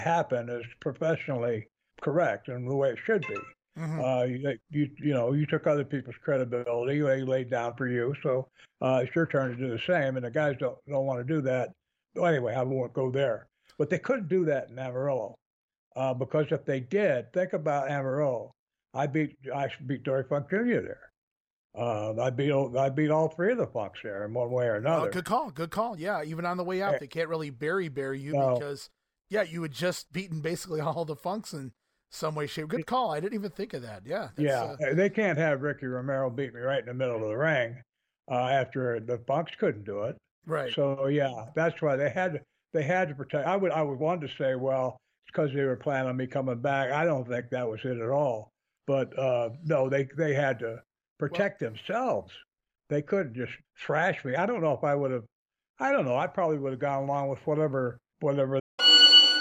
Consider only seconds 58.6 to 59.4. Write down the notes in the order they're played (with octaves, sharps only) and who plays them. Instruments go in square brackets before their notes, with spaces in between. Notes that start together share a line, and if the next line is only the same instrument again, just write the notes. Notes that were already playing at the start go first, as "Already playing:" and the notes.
[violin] F#6